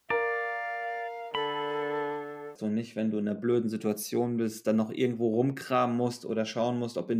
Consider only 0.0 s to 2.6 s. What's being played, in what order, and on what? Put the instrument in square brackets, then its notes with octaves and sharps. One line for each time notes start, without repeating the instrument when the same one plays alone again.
[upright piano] A#4 [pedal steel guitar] D5 [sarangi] F5
[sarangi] D3 [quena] A4 [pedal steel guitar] B5